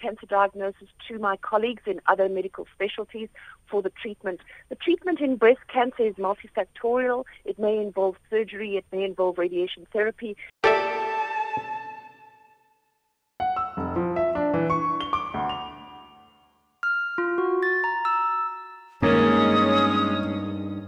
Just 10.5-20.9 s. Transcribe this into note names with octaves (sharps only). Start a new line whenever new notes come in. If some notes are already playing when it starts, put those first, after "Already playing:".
G4 A4 D5 E5 A5
F#5
E6
F1
F3
E5
D4
E3
C#6
G7
D6
D2
F7
F6
F4
F#4
A6
A#5
E6
G2 D#3 G#3 A#3 C#4 D#6